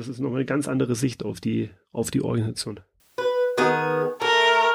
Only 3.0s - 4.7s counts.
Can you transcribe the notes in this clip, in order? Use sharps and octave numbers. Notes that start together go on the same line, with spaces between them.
B4
D#3 B3 G#4
A3 A#4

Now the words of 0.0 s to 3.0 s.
das ist nochmal eine ganz andere Sicht auf die, auf die Organisation.